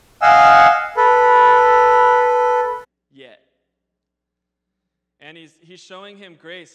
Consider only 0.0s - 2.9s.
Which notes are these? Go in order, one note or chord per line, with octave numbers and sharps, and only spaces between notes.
D#5 F5 F#5 G#5 E6
A4 B4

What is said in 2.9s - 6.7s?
yet. And he's, he's showing him grace.